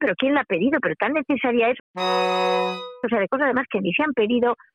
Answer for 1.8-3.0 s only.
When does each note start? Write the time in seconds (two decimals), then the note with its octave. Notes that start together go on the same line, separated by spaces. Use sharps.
1.97 F#3 B4 D#6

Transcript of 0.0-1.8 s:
¿Pero quién la ha pedido? ¿Pero tan necesaria es?